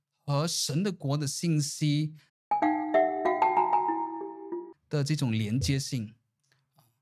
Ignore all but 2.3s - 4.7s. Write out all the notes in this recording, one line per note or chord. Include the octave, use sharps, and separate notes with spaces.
G#5
D#4 F5 G5
G4 E5 F#5
F#4 F5 G5
G5 A5
F#4 G#5 A#5
G#5 A#5
E4
G4
F4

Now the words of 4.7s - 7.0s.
的这种连接性。